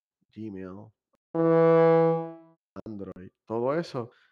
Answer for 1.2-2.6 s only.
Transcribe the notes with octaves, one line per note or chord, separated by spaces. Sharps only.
E3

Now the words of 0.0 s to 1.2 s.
Gmail,